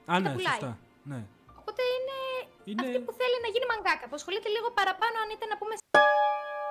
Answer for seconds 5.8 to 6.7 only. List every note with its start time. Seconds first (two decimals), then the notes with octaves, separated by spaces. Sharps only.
5.94 D5 G#5